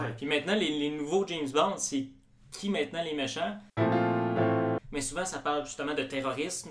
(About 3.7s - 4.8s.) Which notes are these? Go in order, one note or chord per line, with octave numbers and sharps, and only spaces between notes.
A#2 F3 A3 C4 E4
F4
A2 E3 A3 C4 F4